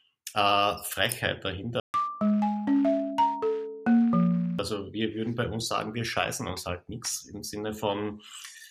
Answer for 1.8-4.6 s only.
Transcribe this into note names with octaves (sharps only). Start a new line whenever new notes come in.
D6
G#3
G#5
C#4
E5
A#5
A4
A#3
F3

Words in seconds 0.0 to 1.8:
äh, Frechheit dahinter.